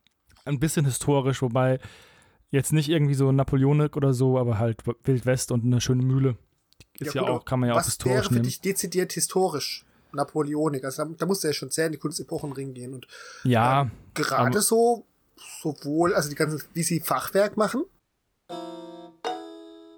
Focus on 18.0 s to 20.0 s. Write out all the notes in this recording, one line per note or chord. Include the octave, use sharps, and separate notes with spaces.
F3 A#3 E4
E4 G#4 A#4 F#5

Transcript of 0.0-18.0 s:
ein bisschen historisch, wobei jetzt nicht irgendwie so Napoleonik oder so, aber halt Wild West und eine schöne Mühle. Ist ja, ja auch, kann man ja auch historisch wäre für nehmen. dich dezidiert historisch? Napoleonik, also da, da musste ja schon sehr in die Kunstepochenring gehen und ja, ähm, gerade so sowohl, also die ganzen, wie sie Fachwerk machen,